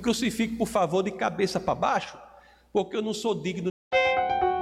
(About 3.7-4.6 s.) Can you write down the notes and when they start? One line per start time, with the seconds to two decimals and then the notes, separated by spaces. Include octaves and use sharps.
3.93 C5 F#5
4.05 G5
4.17 F#5
4.30 G5
4.41 F#4 F#5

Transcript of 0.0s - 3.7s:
crucifique, por favor, de cabeça para baixo, porque eu não sou digno